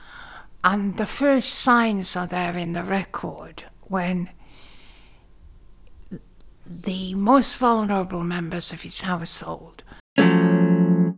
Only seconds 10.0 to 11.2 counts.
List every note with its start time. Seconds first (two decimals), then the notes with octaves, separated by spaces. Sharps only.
10.18 F3 F#3 A3 C#4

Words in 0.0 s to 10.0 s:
And the first signs are there in the record when the most vulnerable members of his household